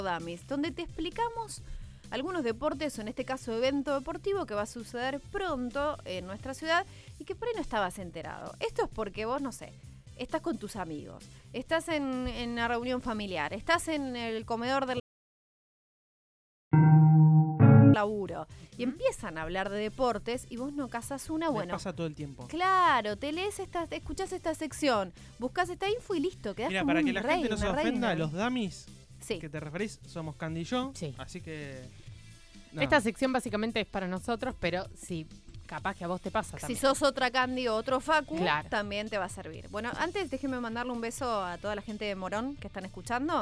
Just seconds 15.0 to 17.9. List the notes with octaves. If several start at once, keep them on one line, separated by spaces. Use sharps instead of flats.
D#3
A2 C#3 C#4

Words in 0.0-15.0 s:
Dummies, donde te explicamos algunos deportes, o en este caso evento deportivo, que va a suceder pronto en nuestra ciudad y que por ahí no estabas enterado. Esto es porque vos, no sé, estás con tus amigos, estás en, en una reunión familiar, estás en el comedor del